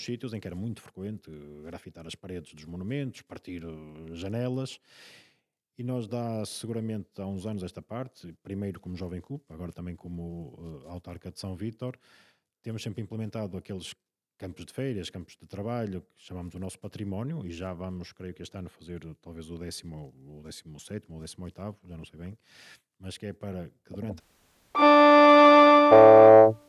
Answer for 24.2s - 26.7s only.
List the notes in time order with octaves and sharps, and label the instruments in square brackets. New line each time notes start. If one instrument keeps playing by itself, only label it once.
[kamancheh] D4 D6
[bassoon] A2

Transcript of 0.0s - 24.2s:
sítios em que era muito frequente grafitar as paredes dos monumentos, partir eh, janelas. E nós dá seguramente há uns anos esta parte, primeiro como Jovem CUP, agora também como eh, autarca de São Vítor, temos sempre implementado aqueles campos de férias, campos de trabalho, que chamamos o nosso património, e já vamos, creio que este ano, fazer talvez o décimo, o décimo sétimo ou décimo oitavo, já não sei bem, mas que é para que durante